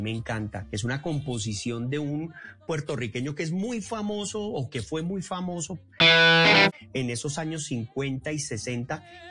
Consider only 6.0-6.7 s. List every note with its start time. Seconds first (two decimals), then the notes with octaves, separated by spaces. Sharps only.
6.01 E3
6.45 G#3
6.54 G3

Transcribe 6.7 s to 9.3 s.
en esos años 50 y 60,